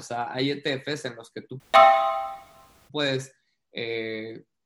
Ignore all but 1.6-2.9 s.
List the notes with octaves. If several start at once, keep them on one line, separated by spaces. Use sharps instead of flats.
E5 F5 G5 C6 D#6 E6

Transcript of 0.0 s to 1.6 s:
sea, hay ETFs en los que tú